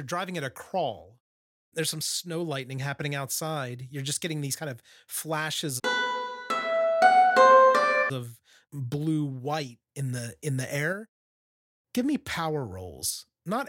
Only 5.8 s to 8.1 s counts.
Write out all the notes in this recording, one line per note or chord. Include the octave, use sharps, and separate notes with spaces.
B4
E5
F#5
C5
D5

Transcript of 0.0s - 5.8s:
driving at a crawl. There's some snow lightning happening outside. You're just getting these kind of flashes